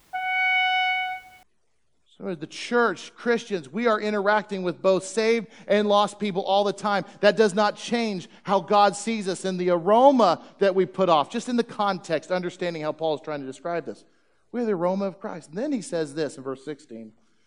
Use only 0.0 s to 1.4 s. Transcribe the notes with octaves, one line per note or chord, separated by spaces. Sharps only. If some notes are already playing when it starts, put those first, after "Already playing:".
F#5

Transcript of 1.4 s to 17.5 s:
So, the church, Christians, we are interacting with both saved and lost people all the time. That does not change how God sees us and the aroma that we put off, just in the context, understanding how Paul is trying to describe this. We're the aroma of Christ. And then he says this in verse 16